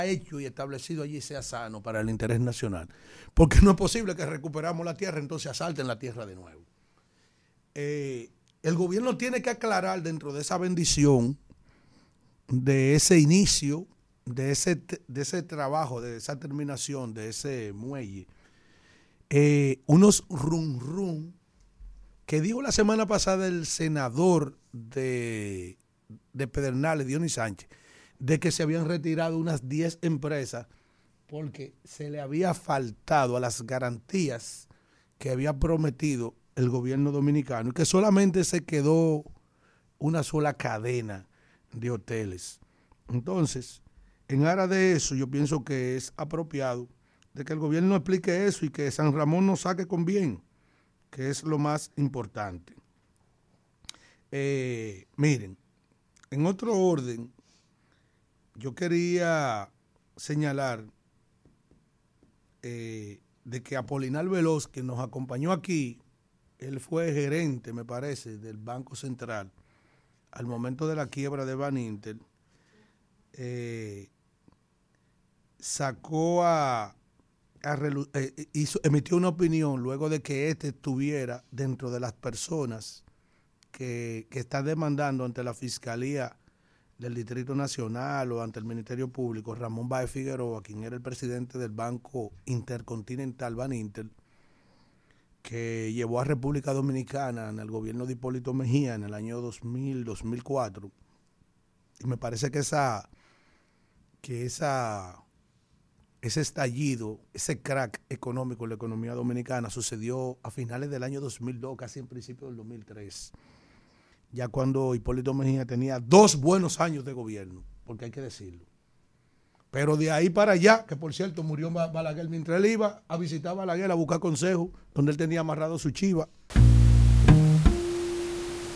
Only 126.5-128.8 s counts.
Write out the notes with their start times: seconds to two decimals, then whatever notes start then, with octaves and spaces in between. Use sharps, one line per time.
126.56 A#1
127.28 D#3
127.66 F4